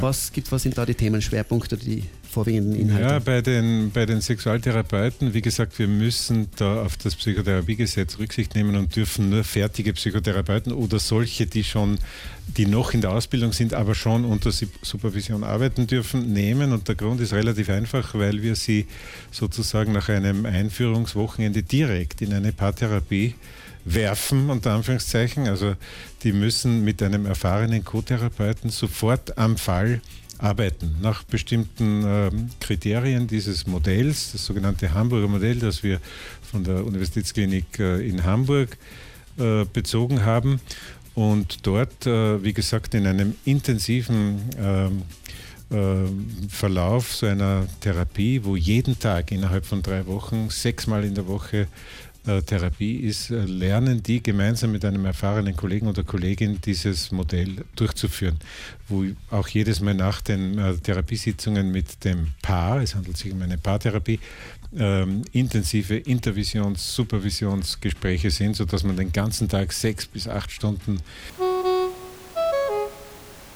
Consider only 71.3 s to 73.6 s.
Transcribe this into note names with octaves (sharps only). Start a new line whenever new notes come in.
F#4
F#4
E5
C#5
G#4